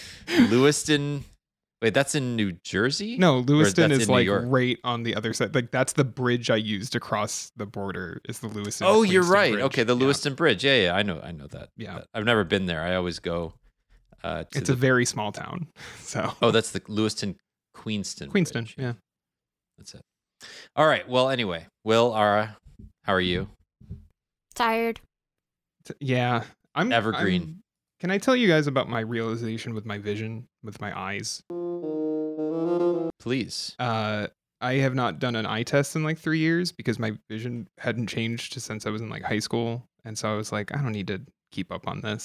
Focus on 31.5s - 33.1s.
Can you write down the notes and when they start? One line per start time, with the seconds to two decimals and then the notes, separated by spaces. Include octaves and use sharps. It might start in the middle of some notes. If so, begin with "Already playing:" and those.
Already playing: F3
31.82 D#3
32.37 D#3
32.51 E3
32.65 F3
32.79 F3
32.93 E3